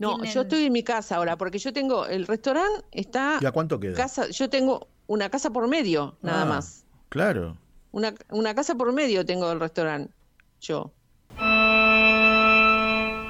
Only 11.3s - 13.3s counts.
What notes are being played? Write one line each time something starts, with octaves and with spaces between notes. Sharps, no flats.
A3 E6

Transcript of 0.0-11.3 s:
No, tienen- yo estoy en mi casa ahora, porque yo tengo, el restaurante está, ¿Y a cuánto queda? casa, yo tengo una casa por medio, nada Ah, más. Claro, Una, una casa por medio tengo el restaurante, yo.